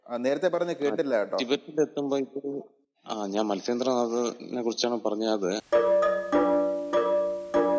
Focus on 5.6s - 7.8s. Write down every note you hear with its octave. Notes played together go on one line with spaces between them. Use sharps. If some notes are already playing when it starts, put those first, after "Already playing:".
F4 A#4 D5 D6
D#5 D#6
D4 F4 B4 D5 D6
F4 A#4 D5 D6
D4 F4 A#4 D5 D6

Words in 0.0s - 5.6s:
നേരത്തെ പറഞ്ഞ് കേട്ടില്ല കേട്ടോ. ടിബറ്റിൽ എത്തുമ്പോ ഇപ്പൊ ആ ഞാൻ മത്സ്യേന്ദ്രനാഥിനെ കുറിച്ചാണ് പറഞ്ഞത്.